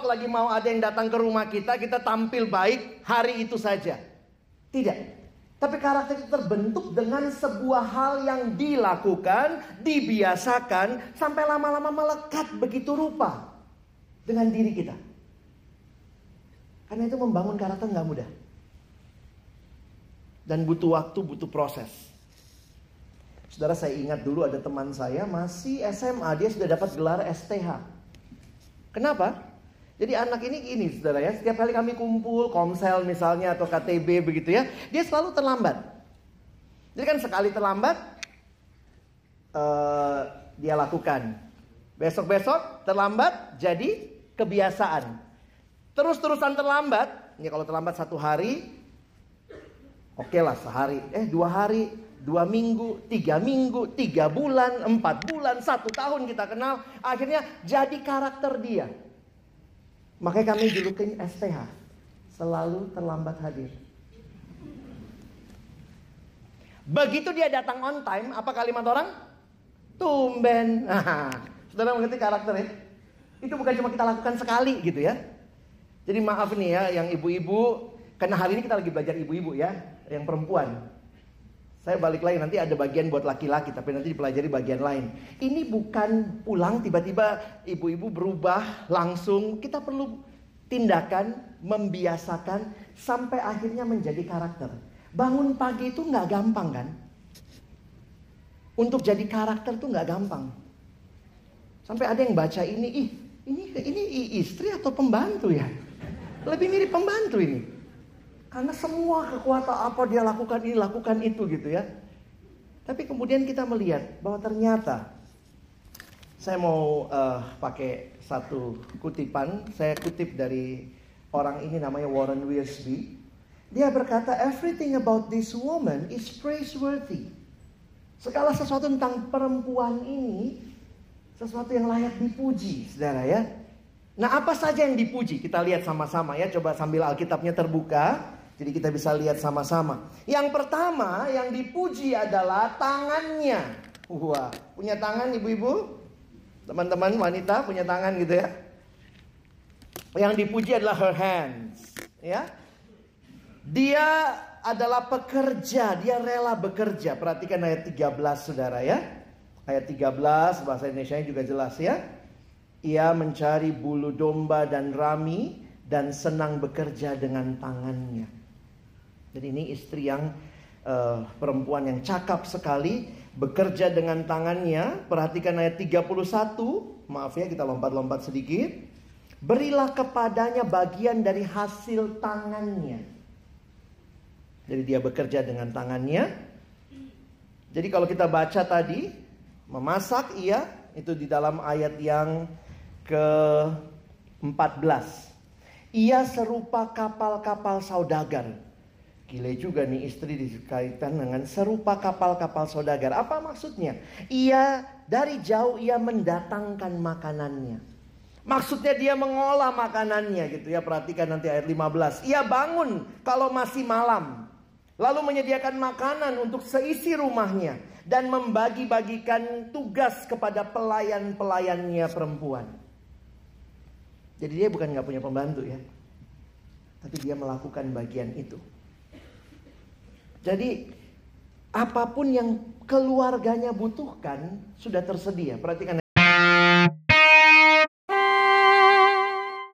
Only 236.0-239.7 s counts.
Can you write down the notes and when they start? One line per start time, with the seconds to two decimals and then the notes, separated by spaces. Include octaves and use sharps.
236.17 F3
237.10 D#4
238.10 G4 C6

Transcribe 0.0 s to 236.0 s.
lagi mau ada yang datang ke rumah kita, kita tampil baik hari itu saja. Tidak. Tapi karakter itu terbentuk dengan sebuah hal yang dilakukan, dibiasakan, sampai lama-lama melekat begitu rupa dengan diri kita. Karena itu membangun karakter nggak mudah. Dan butuh waktu, butuh proses. Saudara saya ingat dulu ada teman saya masih SMA dia sudah dapat gelar STH. Kenapa? Jadi anak ini gini saudara ya, setiap kali kami kumpul, komsel misalnya atau KTB begitu ya, dia selalu terlambat. Jadi kan sekali terlambat, uh, dia lakukan. Besok-besok terlambat jadi kebiasaan. Terus-terusan terlambat, ya kalau terlambat satu hari, oke okay lah sehari, eh dua hari, dua minggu, tiga minggu, tiga bulan, empat bulan, satu tahun kita kenal. Akhirnya jadi karakter dia. Makanya kami julukin STH. Selalu terlambat hadir. Begitu dia datang on time, apa kalimat orang? Tumben. Nah, saudara mengerti karakternya? Itu bukan cuma kita lakukan sekali gitu ya. Jadi maaf nih ya yang ibu-ibu, karena hari ini kita lagi belajar ibu-ibu ya, yang perempuan. Saya balik lagi nanti ada bagian buat laki-laki tapi nanti dipelajari bagian lain. Ini bukan pulang tiba-tiba ibu-ibu berubah langsung. Kita perlu tindakan, membiasakan, sampai akhirnya menjadi karakter. Bangun pagi itu nggak gampang kan? Untuk jadi karakter tuh nggak gampang. Sampai ada yang baca ini, ih ini ini istri atau pembantu ya? Lebih mirip pembantu ini. Karena semua kekuatan apa dia lakukan ini, lakukan itu gitu ya. Tapi kemudian kita melihat bahwa ternyata saya mau uh, pakai satu kutipan, saya kutip dari orang ini namanya Warren Wiersbe. Dia berkata, everything about this woman is praiseworthy. Segala sesuatu tentang perempuan ini, sesuatu yang layak dipuji, saudara ya. Nah apa saja yang dipuji? Kita lihat sama-sama ya, coba sambil Alkitabnya terbuka. Jadi kita bisa lihat sama-sama. Yang pertama yang dipuji adalah tangannya. Wah, punya tangan ibu-ibu? Teman-teman wanita punya tangan gitu ya. Yang dipuji adalah her hands, ya. Dia adalah pekerja, dia rela bekerja. Perhatikan ayat 13 Saudara ya. Ayat 13 bahasa Indonesia juga jelas ya. Ia mencari bulu domba dan rami dan senang bekerja dengan tangannya. Jadi ini istri yang uh, perempuan yang cakap sekali bekerja dengan tangannya. Perhatikan ayat 31. Maaf ya kita lompat-lompat sedikit. Berilah kepadanya bagian dari hasil tangannya. Jadi dia bekerja dengan tangannya. Jadi kalau kita baca tadi, memasak iya, itu di dalam ayat yang ke-14. Ia serupa kapal-kapal saudagar Gile juga nih istri dikaitan dengan serupa kapal-kapal saudagar. Apa maksudnya? Ia dari jauh ia mendatangkan makanannya. Maksudnya dia mengolah makanannya gitu ya. Perhatikan nanti ayat 15. Ia bangun kalau masih malam. Lalu menyediakan makanan untuk seisi rumahnya. Dan membagi-bagikan tugas kepada pelayan-pelayannya perempuan. Jadi dia bukan nggak punya pembantu ya. Tapi dia melakukan bagian itu. Jadi apa pun yang keluarganya butuhkan sudah tersedia. Perhatikan